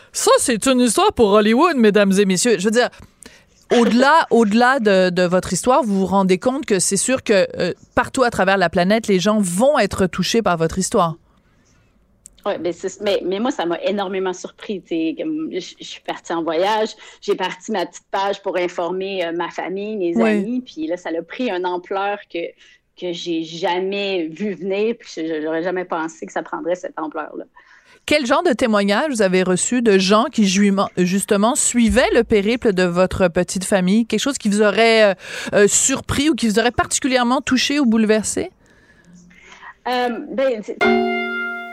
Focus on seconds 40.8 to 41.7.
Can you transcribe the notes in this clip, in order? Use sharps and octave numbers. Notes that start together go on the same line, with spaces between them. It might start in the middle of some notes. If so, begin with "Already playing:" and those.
A#3 F#4 G#4 F5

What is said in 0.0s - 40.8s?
ça c'est une histoire pour Hollywood, mesdames et messieurs. Je veux dire au-delà, au-delà de, votre histoire, vous vous rendez compte que c'est sûr que euh, partout à travers la planète, les gens vont être touchés par votre histoire. Oui, mais, mais, moi, ça m'a énormément surpris. Je, je, suis partie en voyage, j'ai parti ma petite page pour informer euh, ma famille, mes amis, puis là, ça a pris une ampleur que, que j'ai jamais vu venir, puis j'aurais jamais pensé que ça prendrait cette ampleur-là. Quel genre de témoignages vous avez reçu de gens qui justement suivaient le périple de votre petite famille? Quelque chose qui vous aurait euh, euh, surpris ou qui vous aurait particulièrement touché ou bouleversé? Euh, ben,